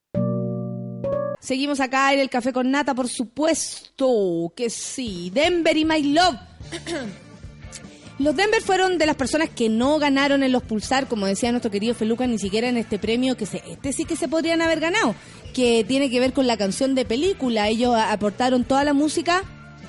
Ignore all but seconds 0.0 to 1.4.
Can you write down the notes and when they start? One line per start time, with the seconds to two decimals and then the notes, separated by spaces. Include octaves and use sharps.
0.15 B2 F#3 A#3 D5
1.04 C#5
1.12 D5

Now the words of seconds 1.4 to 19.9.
Seguimos acá en el café con nata, por supuesto que sí. Denver y My Love. Los Denver fueron de las personas que no ganaron en los Pulsar, como decía nuestro querido Feluca, ni siquiera en este premio que se, este sí que se podrían haber ganado, que tiene que ver con la canción de película. Ellos aportaron toda la música